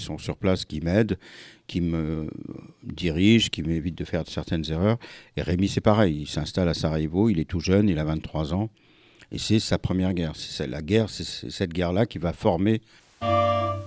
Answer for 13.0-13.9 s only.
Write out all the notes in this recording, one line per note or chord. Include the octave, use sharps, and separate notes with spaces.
G2 A#3 E4 D5 D6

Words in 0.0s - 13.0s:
sont sur place, qui m'aident, qui me dirigent, qui m'évitent de faire certaines erreurs. Et Rémi, c'est pareil, il s'installe à Sarajevo, il est tout jeune, il a 23 ans. Et c'est sa première guerre. C'est la guerre, c'est cette guerre-là qui va former